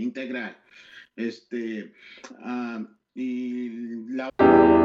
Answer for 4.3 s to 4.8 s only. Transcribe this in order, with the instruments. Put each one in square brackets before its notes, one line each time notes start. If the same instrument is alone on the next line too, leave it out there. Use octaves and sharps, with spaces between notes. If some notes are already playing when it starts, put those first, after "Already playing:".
[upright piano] E2 E3 G3 G4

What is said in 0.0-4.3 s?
integral. Este, uh, y la